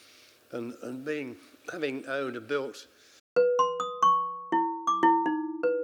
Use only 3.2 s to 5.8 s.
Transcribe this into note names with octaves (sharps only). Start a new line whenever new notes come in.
B4
C6
D#6
C#6
E4
D6
E4
D#4
B4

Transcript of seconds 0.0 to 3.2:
And, and being, having owned and built